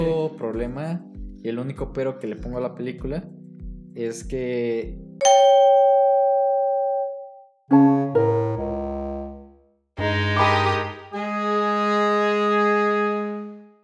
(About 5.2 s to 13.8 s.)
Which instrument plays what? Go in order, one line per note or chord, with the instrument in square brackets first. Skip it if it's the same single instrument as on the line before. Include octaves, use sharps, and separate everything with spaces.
[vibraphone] C#5 G5
[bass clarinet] C#3 [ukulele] C#4 C#5 A5
[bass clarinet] A2 [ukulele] A#4
[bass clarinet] C#2
[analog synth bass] G2 [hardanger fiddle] G#3 D#4
[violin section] G4 A#4 D#6 [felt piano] A5 B5 D6
[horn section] G#3 G#4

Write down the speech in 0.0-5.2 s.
único problema y el único pero que le pongo a la película es que